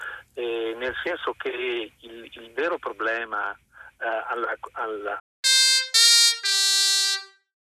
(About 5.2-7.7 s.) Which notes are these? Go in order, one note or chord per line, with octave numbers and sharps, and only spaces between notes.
C5
A#4
G4